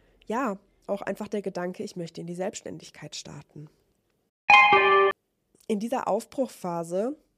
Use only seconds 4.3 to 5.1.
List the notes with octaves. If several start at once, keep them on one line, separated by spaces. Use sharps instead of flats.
G#5 C6
G4 D5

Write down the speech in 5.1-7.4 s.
In dieser Aufbruchphase